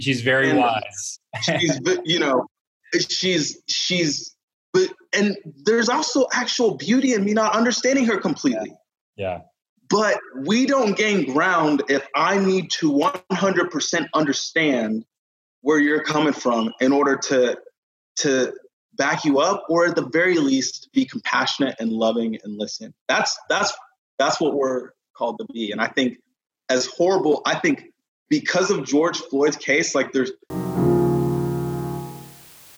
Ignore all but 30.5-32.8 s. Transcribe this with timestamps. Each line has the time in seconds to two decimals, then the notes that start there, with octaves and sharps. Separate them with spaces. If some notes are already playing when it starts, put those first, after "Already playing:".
Already playing: F2 C3 D#3 F#3
30.75 D#2 C#3 F3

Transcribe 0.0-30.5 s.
she's very and wise. she's you know, she's she's but and there's also actual beauty in me not understanding her completely. Yeah. yeah. But we don't gain ground if I need to 100% understand where you're coming from in order to to back you up or at the very least be compassionate and loving and listen. That's that's that's what we're called to be. And i think as horrible i think because of george floyd's case like there's